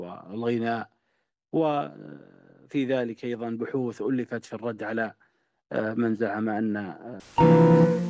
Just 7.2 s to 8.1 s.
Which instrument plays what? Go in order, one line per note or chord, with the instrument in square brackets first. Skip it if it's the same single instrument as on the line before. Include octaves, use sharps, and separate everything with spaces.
[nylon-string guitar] C3 E3 [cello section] F3 A#3 [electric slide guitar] D4 F4 A#5 [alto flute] B4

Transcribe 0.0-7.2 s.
والغناء وفي ذلك أيضا بحوث ألفت في الرد على من زعم أن